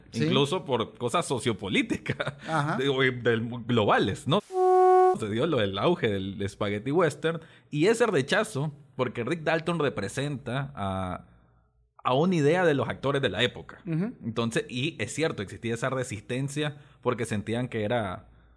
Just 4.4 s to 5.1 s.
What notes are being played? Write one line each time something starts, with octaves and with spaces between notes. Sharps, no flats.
F#4